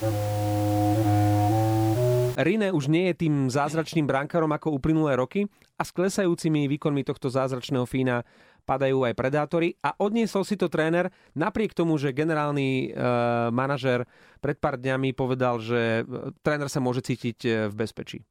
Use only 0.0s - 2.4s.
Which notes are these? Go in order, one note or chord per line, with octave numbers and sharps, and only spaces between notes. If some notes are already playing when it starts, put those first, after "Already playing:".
A2
G#2
A2
G#2
A2
B2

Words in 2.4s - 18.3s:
Rine už nie je tým zázračným brankárom ako uplynulé roky a s klesajúcimi výkonmi tohto zázračného fína padajú aj predátory a odniesol si to tréner napriek tomu, že generálny e, manažer pred pár dňami povedal, že e, tréner sa môže cítiť e, v bezpečí.